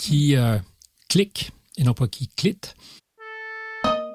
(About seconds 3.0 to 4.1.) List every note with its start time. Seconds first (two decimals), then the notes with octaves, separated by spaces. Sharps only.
3.21 A4
3.84 A#3 D#5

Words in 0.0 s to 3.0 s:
qui euh, clique et non pas qui clite,